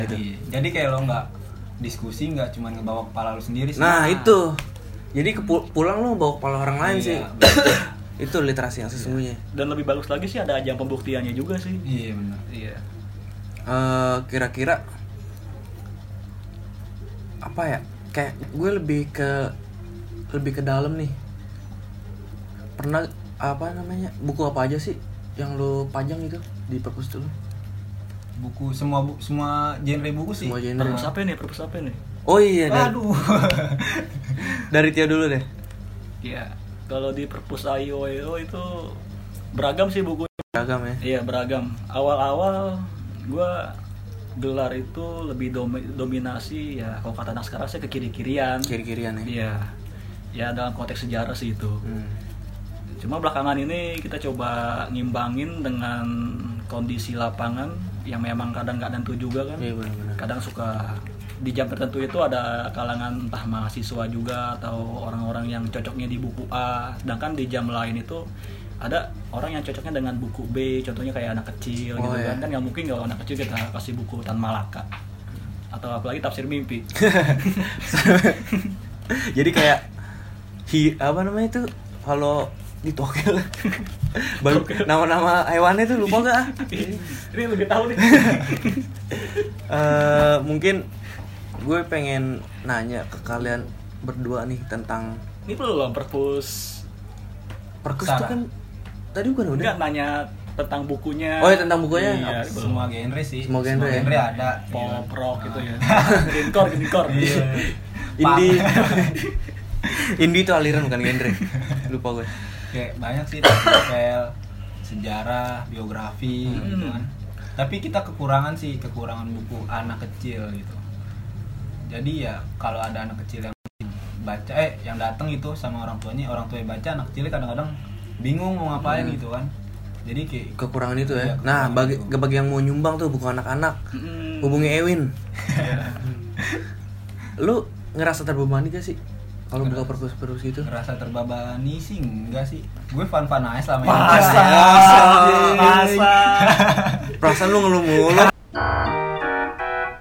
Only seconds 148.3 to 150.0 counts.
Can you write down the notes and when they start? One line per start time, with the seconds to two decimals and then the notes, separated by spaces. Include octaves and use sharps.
148.55 D2 G2 A#2 A3 F#6 G6
148.86 D#3 G4 A#5 D6
149.21 C#4 D#4 F#4 A#4 D5 G#5
149.59 F#4 B4 E5 G5 G#5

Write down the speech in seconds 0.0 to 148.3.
Iya. jadi kayak lo nggak diskusi nggak cuma ngebawa kepala lo sendiri sih. Nah itu. Jadi kepu- pulang lu bawa kepala orang lain Iya, sih. itu literasi yang sesungguhnya. Dan lebih bagus lagi sih ada ajang pembuktiannya juga sih. Iya benar. Iya. Eh, kira-kira apa ya kayak gue lebih ke lebih ke dalam nih. Pernah apa namanya buku apa aja sih yang lo pajang itu di perpus dulu buku semua bu, semua genre buku sih. Semua genre. Perpus apa nih perpus apa nih oh iya dari, aduh. Dari Tio dulu deh iya. Kalau di perpus IOEO itu beragam sih buku. Beragam ya? Iya beragam. Awal-awal gua gelar itu lebih domi- dominasi ya kalau kata anak sekarang saya ke kiri-kirian. kiri-kirian ya Iya. Ya dalam konteks sejarah sih itu. Hmm. Cuma belakangan ini kita coba ngimbangin dengan kondisi lapangan yang memang kadang nggak tentu juga kan. iya benar-benar Kadang suka di jam tertentu itu ada kalangan entah mahasiswa juga atau orang-orang yang cocoknya di buku A, sedangkan di jam lain itu ada orang yang cocoknya dengan buku B, contohnya kayak anak kecil Oh, gitu iya. kan. Kan nggak mungkin kalau anak kecil kita kasih buku Tan Malaka atau apalagi tafsir mimpi. jadi kayak hi apa namanya itu kalau di togel Baru- nama-nama hewannya tuh lupa gak ini lebih tahu nih. Eh, mungkin gue pengen nanya ke kalian berdua nih tentang ini belum perpus perkus Sarah. tuh kan tadi bukan udah enggak nanya tentang bukunya. Oh, iya, tentang bukunya? Iya, Apa? semua genre sih Semua genre ya? ada pop rock gitu ya. Greencore. Iya. indie Indie itu aliran bukan genre. Lupa gue. kayak banyak sih novel sejarah biografi Hmm. gitu kan tapi kita kekurangan sih kekurangan buku anak kecil gitu jadi ya kalau ada anak kecil yang baca eh yang datang itu sama orang tuanya orang tuanya baca anak kecilnya kadang-kadang bingung mau ngapain Hmm. gitu kan jadi kayak Kekurangan itu ya. Iya, Nah, kekurangan bagi itu. bagi yang mau nyumbang tuh buku anak-anak, Mm. hubungi Ewin. Lu ngerasa terbebani gak sih kalau buka perpus-perpus gitu? ngerasa terbebani sih enggak sih gue fan fan aja selama Masa, Anjing. masa. Perasaan lu ngeluh mulu,